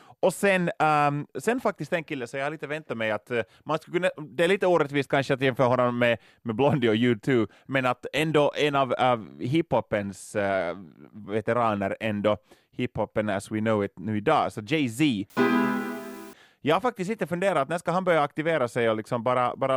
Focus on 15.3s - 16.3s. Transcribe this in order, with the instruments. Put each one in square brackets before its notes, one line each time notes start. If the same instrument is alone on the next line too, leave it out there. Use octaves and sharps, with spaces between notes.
[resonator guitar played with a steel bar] G#3 B3 E4 G4